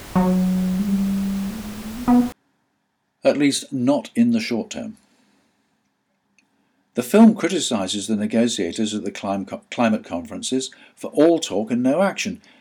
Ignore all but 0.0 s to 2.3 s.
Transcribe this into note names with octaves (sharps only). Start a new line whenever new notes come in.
F#3
G#3
G3
A3
G#3
A3
B3
B3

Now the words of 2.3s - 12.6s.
At least not in the short term. The film criticises the negotiators at the climate conferences for all talk and no action,